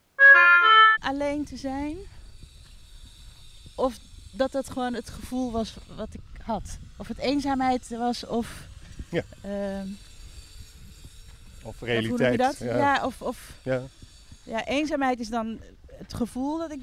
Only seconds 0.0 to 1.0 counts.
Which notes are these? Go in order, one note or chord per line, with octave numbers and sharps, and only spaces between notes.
C#5
F4
A4